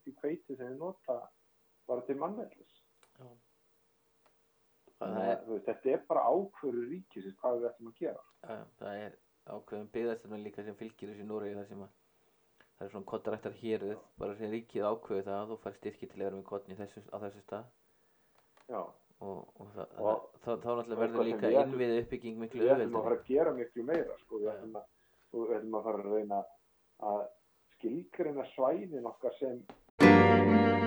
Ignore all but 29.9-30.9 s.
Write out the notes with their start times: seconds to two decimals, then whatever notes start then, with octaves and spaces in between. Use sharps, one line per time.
30.00 G2 F3 F#3 A#3 D4 B4
30.49 A#3